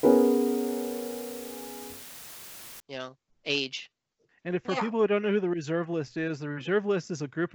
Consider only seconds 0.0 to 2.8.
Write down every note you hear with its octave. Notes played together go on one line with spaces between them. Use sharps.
B3 C#4 G#4 A#4 B4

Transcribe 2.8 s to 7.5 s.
you know age. And if for Yeah. people who don't know who the reserve list is, the reserve list is a group